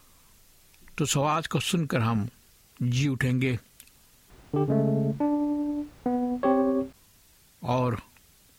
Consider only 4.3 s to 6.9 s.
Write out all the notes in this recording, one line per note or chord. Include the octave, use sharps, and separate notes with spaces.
D3 G4
C#3 G#3 A3
D4
B3
C4 G4 C#5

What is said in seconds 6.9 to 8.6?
और